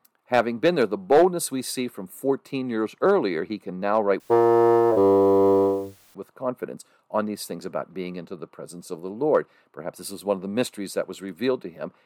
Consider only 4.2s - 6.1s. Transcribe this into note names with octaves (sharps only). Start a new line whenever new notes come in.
A#2
A2
G2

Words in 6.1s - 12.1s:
with confidence on these things about being into the presence of the Lord. Perhaps this is one of the mysteries that was revealed to him,